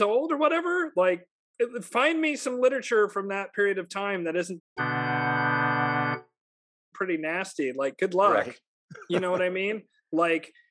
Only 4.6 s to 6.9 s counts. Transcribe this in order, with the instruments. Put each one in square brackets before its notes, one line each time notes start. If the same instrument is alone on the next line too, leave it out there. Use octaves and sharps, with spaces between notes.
[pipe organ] B2 D3 B3 D4 F#5 G6